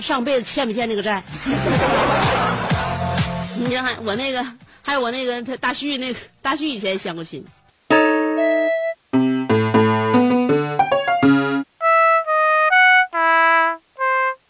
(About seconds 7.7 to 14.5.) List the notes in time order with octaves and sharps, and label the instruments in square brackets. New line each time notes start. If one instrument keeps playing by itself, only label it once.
[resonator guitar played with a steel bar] D#4 A4 C#5
[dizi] E5
[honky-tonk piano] C3
A2
A2
B3
B3
D3
G5
C#5
F5
C#3
[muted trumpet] E5
D#5
F#5
E4
C5